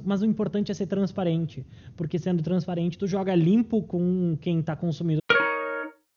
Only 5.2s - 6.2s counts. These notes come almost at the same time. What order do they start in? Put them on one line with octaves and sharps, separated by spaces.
A#4 C#5 D#4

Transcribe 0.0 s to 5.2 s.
mas o importante é ser transparente, porque sendo transparente tu joga limpo com quem está consumindo